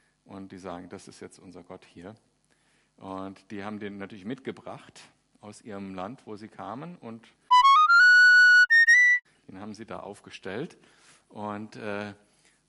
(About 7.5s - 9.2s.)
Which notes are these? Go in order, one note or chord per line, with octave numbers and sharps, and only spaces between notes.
B5
C#6
D#6
F6
F#6
A#6
A#6
B6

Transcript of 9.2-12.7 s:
den haben sie da aufgestellt. Und, äh,